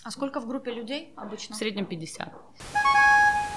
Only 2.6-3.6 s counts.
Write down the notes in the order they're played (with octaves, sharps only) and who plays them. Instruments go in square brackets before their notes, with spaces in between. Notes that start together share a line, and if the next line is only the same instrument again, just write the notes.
[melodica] G#5
C#6
G#5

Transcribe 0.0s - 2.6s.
А сколько в группе людей обычно? В среднем 50.